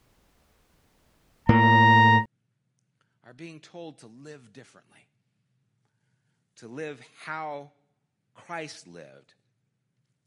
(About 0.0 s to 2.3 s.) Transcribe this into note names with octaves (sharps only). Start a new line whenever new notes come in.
A2 A#3 A#5